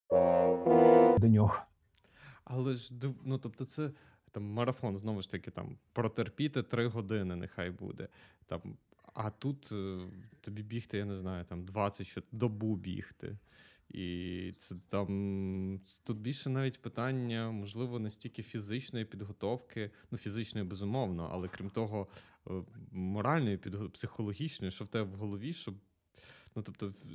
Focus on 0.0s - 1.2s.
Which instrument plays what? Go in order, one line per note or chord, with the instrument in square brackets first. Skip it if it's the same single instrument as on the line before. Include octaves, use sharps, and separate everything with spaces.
[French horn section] F2 A#4 C#5
F2 E3 B3 C4 F4 A#4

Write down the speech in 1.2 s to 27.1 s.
до нього. Але ж ну, тобто, це там марафон, знову ж таки, там протерпіти три години, нехай буде. Там, а тут е, тобі бігти, я не знаю, там 20 що добу бігти. І це там тут більше навіть питання, можливо, не стільки фізичної підготовки, ну фізичної, безумовно, але крім того, е, моральної, психологічної, що в тебе в голові, щоб. Ну, тобто,